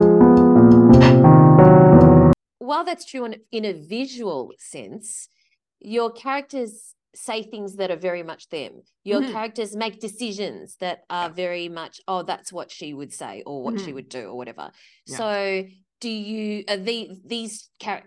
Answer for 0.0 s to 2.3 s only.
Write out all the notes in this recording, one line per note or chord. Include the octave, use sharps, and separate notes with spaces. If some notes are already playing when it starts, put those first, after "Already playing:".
Already playing: F3 G#3
B3
A#2
C3
D#3
F#3
E2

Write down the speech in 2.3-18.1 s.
while that's true in, in a visual sense, your characters say things that are very much them. Your mm-hmm. characters make decisions that are very much, oh, that's what she would say or what mm-hmm. she would do or whatever. Yeah. So, do you are the these